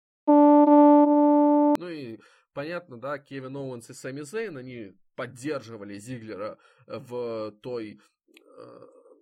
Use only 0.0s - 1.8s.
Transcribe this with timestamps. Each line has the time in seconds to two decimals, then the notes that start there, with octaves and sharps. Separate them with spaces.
0.28 D4
0.67 D4
1.07 D4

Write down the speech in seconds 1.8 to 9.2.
Ну и понятно, да, Кевин Оуэнс и Сэмми Зейн, они поддерживали Зиглера в той э,